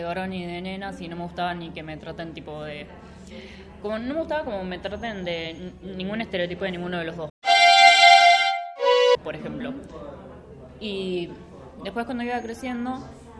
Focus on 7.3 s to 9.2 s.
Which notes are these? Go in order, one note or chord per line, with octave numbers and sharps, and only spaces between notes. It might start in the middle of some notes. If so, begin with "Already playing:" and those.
F5 G5
B4 C#5